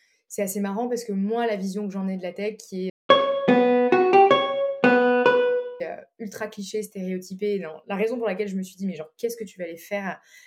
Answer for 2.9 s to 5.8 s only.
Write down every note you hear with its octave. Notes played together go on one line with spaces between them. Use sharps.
C#5
B3
F#4
G4
C#5
B3
B4